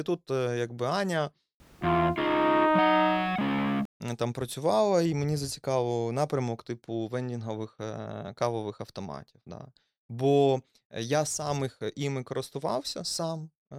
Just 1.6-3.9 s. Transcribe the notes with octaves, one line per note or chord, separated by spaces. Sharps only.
E2 F4
D#4 F4 G#4
F#3 F#5
G#3 C#4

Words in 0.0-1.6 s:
І тут, е, якби Аня